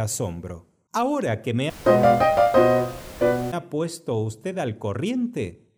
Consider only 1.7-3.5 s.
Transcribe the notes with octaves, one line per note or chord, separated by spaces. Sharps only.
B2 G#3 B3 C5 D#5
D5 F5
D#5 G5
D5 F5
B2 B3 C5 D#5
B2 B3 B4 D5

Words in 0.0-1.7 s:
asombro. Ahora que me